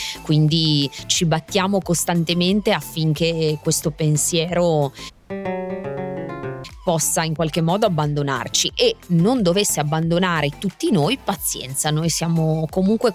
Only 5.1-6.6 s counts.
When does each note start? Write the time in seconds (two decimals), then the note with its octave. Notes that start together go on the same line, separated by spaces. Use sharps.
5.30 G3
5.45 F#3
5.70 G3
5.84 C#3
5.97 F#3
6.17 E3
6.29 F4
6.43 C3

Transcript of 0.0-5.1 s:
quindi ci battiamo costantemente affinché questo pensiero